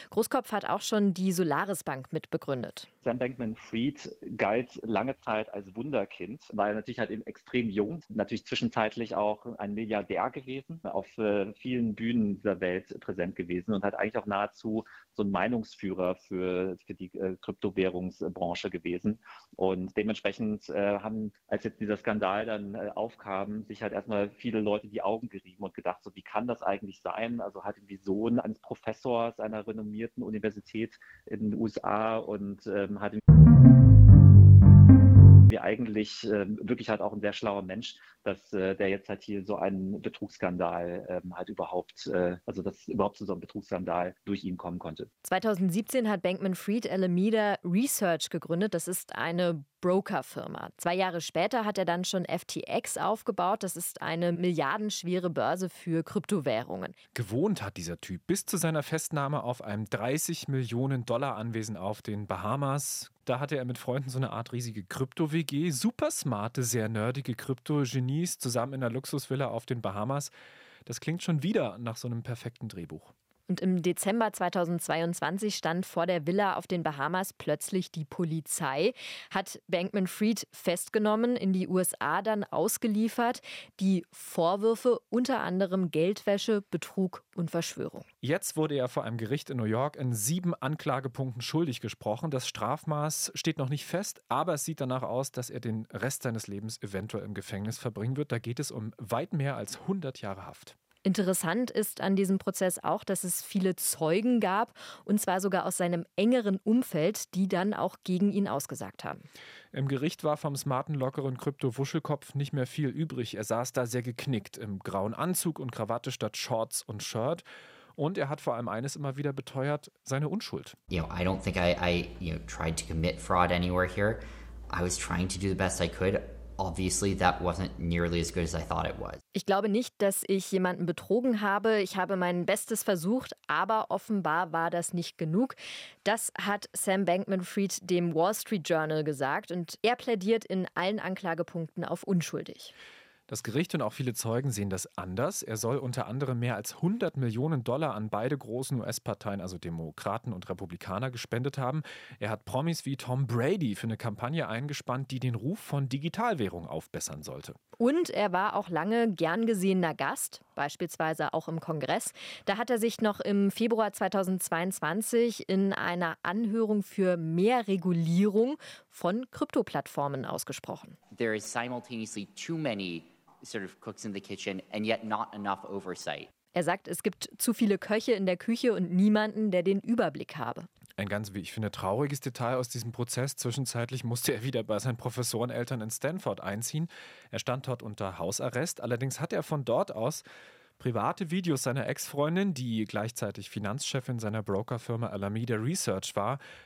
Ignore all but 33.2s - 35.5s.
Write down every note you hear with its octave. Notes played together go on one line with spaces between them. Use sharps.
D2 D#3
A#3
C3
C4
G#1
G2 D3
G1
G2 D3
G1 C4
G2 D3